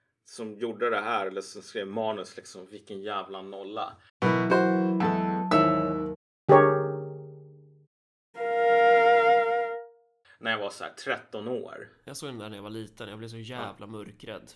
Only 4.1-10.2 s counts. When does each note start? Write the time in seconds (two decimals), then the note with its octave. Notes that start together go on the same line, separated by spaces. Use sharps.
4.22 B2 E3 F#3 E4 A#4 B4
4.50 F#4 C5
5.00 E2 G#3 B3 A4 E5 A5 E6
5.51 D#2 G#2 E3 C#5 E5 E6
6.49 D3 G4 G#4 A#4 C#5
8.39 A#4 F5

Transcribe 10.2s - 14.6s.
När jag var så här 13 år. Jag såg den där när jag var liten. Jag blev så jävla mörkrädd.